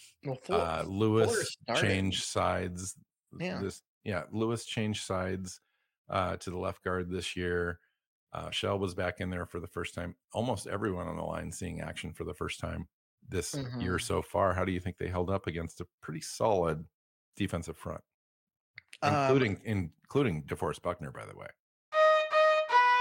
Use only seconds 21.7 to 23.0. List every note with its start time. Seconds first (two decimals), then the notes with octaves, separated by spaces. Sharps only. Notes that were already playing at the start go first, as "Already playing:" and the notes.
21.94 D#5
22.32 D#5
22.70 B4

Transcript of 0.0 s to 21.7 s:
Well, Fuller, uh, Lewis changed sides. Yeah. This, yeah. Lewis changed sides uh, to the left guard this year. Uh, Shell was back in there for the first time. Almost everyone on the line seeing action for the first time this mm-hmm. year so far. How do you think they held up against a pretty solid defensive front, including um, including DeForest Buckner, by the way?